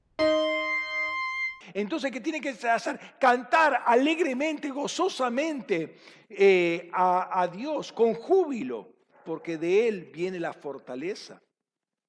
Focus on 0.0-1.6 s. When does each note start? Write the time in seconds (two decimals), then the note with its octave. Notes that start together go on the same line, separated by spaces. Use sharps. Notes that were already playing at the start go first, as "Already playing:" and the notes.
0.19 D#4 C6